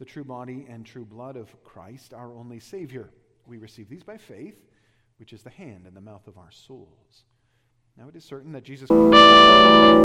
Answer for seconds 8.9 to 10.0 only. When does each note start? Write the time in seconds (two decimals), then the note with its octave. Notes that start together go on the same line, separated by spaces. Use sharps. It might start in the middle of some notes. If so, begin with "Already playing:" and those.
Already playing: E3 G3 A3 B3
9.13 D5
9.21 A3
9.30 G3 B3
9.47 F#3 A3
9.65 E3 G3
9.82 D3 F#3